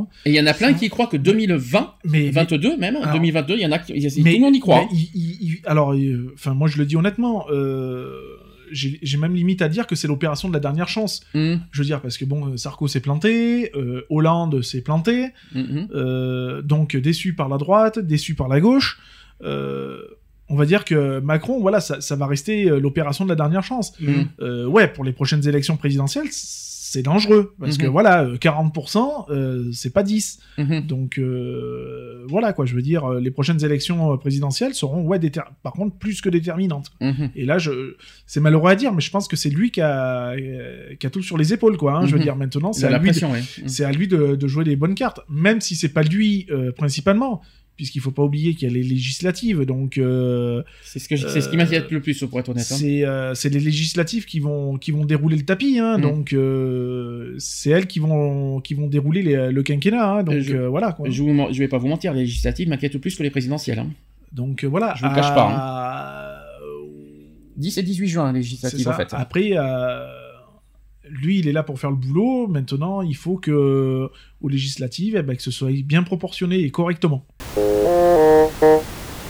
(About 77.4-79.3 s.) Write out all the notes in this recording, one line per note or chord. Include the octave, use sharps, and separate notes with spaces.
G#2
F3
D#3
D#3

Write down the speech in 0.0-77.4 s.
hein. Et il y en a plein qui croient que 2020, Mais, 22 même, Alors- 2022, il y en a qui, il y a- mais- tout le monde y croit. mais il- il- il- alors, euh, enfin, moi je le dis honnêtement, euh, j'ai même limite à dire que c'est l'opération de la dernière chance. Hum, Je veux dire, parce que bon, euh, Sarko s'est planté, euh, Hollande s'est planté, hum, hum. euh, donc déçu par la droite, déçu par la gauche. Euh, on va dire que Macron, voilà, ça, ça va rester l'opération de la dernière chance. Ouais, pour les prochaines élections présidentielles, c'est dangereux parce que Mhm. voilà, euh, 40%, euh, c'est pas 10. Mhm. Donc euh, voilà quoi, je veux dire, euh, les prochaines élections euh, présidentielles seront ouais, déter- par contre plus que déterminantes. Mhm. Et là, je, c'est malheureux à dire, mais je pense que c'est lui qui a, euh, qui a tout sur les épaules quoi. hein. Je veux dire, maintenant, c'est à lui c'est à lui de, de jouer les bonnes cartes, même si c'est pas lui euh, principalement, puisqu'il faut pas oublier qu'il y a les législatives, donc euh, C'est ce, que je- c'est ce qui m'inquiète le plus, pour être honnête. hein. c'est euh, c'est les législatives qui vont qui vont dérouler le tapis, hein, Mm. donc euh, c'est elles qui vont qui vont dérouler les- le quinquennat, hein, donc Je- euh, voilà. Quoi. Je, vous, men- je vais pas vous mentir, les législatives m'inquiètent plus que les présidentielles. hein. Donc euh, voilà. Je vous le cache pas, hein. pas. 10 et 18 juin, les législatives, en fait. Après, euh, lui, il est là pour faire le boulot. Maintenant, il faut que aux législatives, eh ben, que ce soit bien proportionné et correctement.